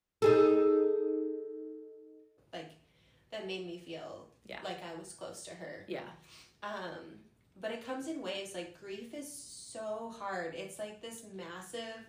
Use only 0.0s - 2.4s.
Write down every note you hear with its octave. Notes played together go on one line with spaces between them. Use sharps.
D#4 G#4 A4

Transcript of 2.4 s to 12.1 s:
like that made me feel Yeah. like I was close to her. Yeah. Um, but it comes in waves. Like grief is so hard. It's like this massive.